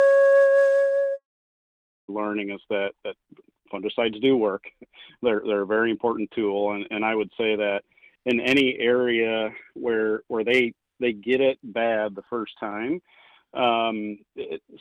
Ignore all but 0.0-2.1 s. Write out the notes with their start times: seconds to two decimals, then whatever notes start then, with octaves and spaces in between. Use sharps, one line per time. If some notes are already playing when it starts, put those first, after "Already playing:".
Already playing: C#5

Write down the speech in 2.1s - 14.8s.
learning is that that fungicides do work. They're they're a very important tool, and, and I would say that in any area where where they they get it bad the first time, um, it,